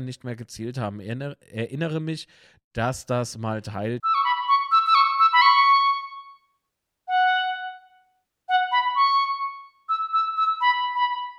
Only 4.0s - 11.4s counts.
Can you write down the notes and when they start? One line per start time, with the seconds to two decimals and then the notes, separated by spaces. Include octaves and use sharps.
4.04 E6
4.14 C#6
4.24 B5
4.48 C#6
4.72 E6
4.86 E6
4.95 C#6
5.19 E6
5.33 B5
5.42 C#6
7.08 F#5
8.49 F#5
8.72 B5
8.96 C#6
9.89 E6
10.13 E6
10.37 E6
10.61 B5
10.95 B5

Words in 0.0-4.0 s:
nicht mehr gezielt haben. Erinner, erinnere mich, dass das mal Teil